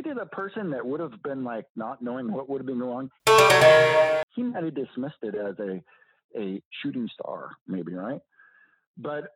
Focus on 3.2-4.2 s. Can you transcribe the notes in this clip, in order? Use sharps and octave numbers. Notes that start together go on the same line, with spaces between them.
A3
G3
F#3
D#3